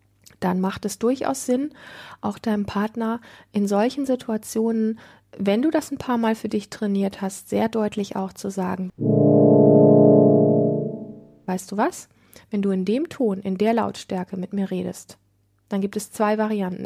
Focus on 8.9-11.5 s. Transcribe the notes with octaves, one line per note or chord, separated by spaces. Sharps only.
A#2 D3 F3 G#3 A3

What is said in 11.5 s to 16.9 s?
weißt du was? Wenn du in dem Ton, in der Lautstärke mit mir redest, dann gibt es zwei Varianten.